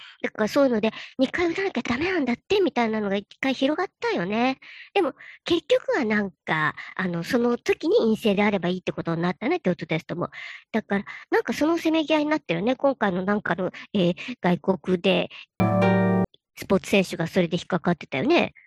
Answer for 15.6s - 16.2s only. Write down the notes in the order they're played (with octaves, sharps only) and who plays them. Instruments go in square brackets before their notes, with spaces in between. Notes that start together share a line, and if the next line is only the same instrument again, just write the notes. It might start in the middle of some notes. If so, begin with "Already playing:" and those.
Already playing: [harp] A2 F#3 A3 D5
G4 A#4